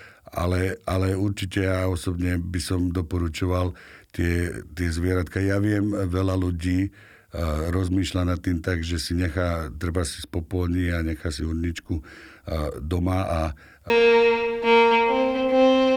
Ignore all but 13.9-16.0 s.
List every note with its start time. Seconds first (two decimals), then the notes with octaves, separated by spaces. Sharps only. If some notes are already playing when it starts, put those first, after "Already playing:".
Already playing: A#3
14.63 A#3
15.07 C4
15.50 C4